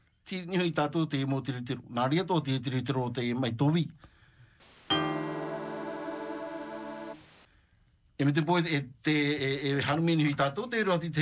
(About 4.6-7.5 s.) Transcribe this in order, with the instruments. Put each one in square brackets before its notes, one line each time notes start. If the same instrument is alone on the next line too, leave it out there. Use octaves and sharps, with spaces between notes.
[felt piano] D#3 [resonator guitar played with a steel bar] F3 G4 [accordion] A3 D4 E4 [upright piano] G7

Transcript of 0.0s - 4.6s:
Ti ni hui tatu te imo tirutiro. Nari ato te tirutiro te imai tovi.